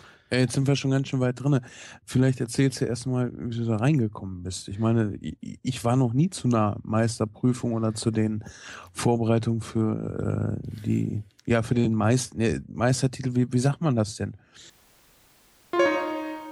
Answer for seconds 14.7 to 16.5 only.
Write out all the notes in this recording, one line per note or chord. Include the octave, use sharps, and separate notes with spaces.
F4
C#5
D#4